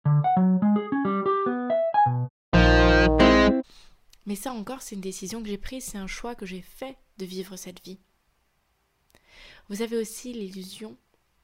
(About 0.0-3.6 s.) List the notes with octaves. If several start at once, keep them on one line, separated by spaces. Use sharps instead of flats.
D3
F#5
F#3
G#3
G#4
C#4
G3
G4
B3
E5
G#5
B2
A#1 D#3 F3
G#3 C4 E4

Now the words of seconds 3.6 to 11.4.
Mais ça encore, c'est une décision que j'ai prise, c'est un choix que j'ai fait de vivre cette vie. Vous avez aussi l'illusion